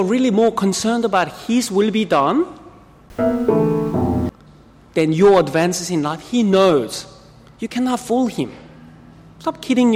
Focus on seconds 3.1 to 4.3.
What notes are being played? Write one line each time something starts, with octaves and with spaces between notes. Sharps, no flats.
A#3 B3 E5
D3 E3 A3
D#1 B1 F2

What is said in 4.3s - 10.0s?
than your advances in life, He knows. You cannot fool Him. Stop kidding